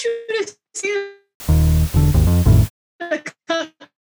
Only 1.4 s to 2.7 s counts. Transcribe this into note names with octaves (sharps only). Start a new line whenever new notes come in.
D#1 D#2
E1 D3
G#1 D#2
F2
A1 F2 A2 D#3